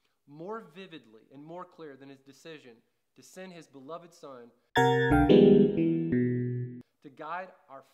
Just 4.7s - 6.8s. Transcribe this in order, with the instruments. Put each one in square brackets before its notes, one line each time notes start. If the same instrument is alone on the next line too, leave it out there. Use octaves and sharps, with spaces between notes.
[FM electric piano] C3 A#4 F#5 A#5 G#6 A6
B1 D3 F5 G5
D#3 F3 G3 G#3 B3
E3
B2